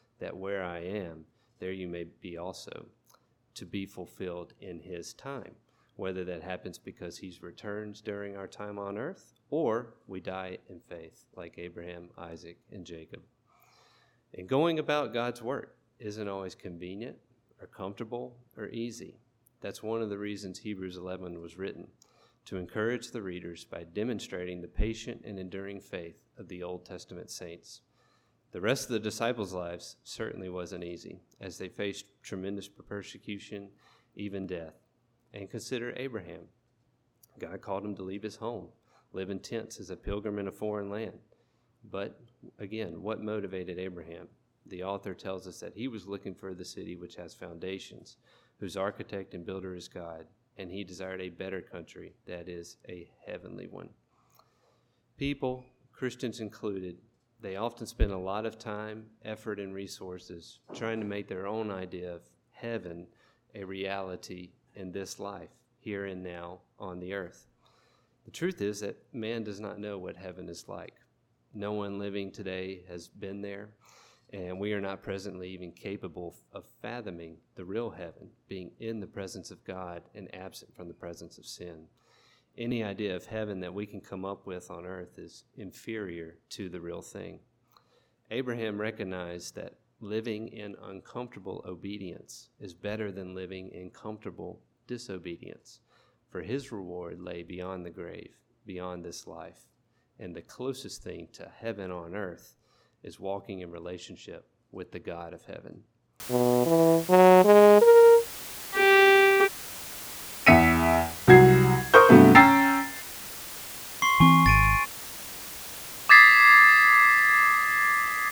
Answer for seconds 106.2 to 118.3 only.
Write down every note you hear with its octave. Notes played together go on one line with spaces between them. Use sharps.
B2
E3
F#3
G#3
A#4
G4
E2 E5 B6 C#7 D#7
C2 F#3 F#4 G#6 C7
A#4 C5 C#6 D#6 G6
G2 C3 F#3 A3 B3
C#4 G5 A#5 E6 A6 C7
C6 C#6 C7
E3 C4 G#5 C#6
G#1 A6 D7 D#7
D6 D#6 G#6 A6 B6 C7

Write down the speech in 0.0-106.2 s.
that where I am, there you may be also, to be fulfilled in his time. Whether that happens because he returns during our time on earth or we die in faith, like Abraham, Isaac, and Jacob. And going about God's work isn't always convenient or comfortable or easy. That's one of the reasons Hebrews 11 was written to encourage the readers by demonstrating the patient and enduring faith of the Old Testament saints. The rest of the disciples' lives certainly wasn't easy, as they faced tremendous persecution, even death. And consider Abraham. God called him to leave his home, live in tents as a pilgrim in a foreign land. But again, what motivated Abraham? The author tells us that he was looking for the city which has foundations, whose architect and builder is God, and he desired a better country, that is, a heavenly one. People, Christians included, they often spend a lot of time, effort, and resources trying to make their own idea of heaven a reality in this life, here and now on the earth. The truth is that man does not know what heaven is like. No one living today has been there and we are not presently even capable of fathoming the real heaven, being in the presence of God and absent from the presence of sin. Any idea of heaven that we can come up with on earth is inferior to the real thing. Abraham recognized that living in uncomfortable obedience is better than living in comfortable disobedience, for his reward lay beyond the grave, beyond this life, and the closest thing to heaven on earth is walking in relationship with the God of heaven.